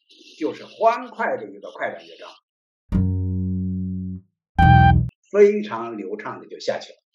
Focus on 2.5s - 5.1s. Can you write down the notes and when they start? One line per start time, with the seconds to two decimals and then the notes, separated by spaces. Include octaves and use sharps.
2.92 F#2 F#3
4.59 B1 E2 G5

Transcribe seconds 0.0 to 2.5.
就是欢快的一个快板乐章，